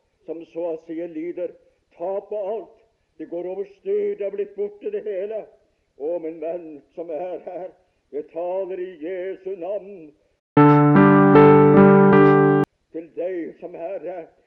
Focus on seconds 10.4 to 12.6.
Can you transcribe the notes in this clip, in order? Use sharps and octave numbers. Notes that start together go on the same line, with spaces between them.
D3 A4
G3 D4 G4
D3 A4
G3 D4
D3 G4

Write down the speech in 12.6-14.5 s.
til deg som er her.